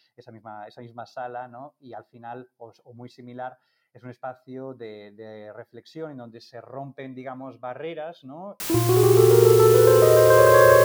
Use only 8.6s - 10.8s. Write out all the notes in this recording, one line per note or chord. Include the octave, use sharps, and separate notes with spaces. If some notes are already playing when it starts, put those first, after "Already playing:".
E4
A#2 F4
F#4
G#4
G4
A4
A#4
A4
A4
B4
C5
D#5
C5
C5
C#5
C5
C#5
C5
C#5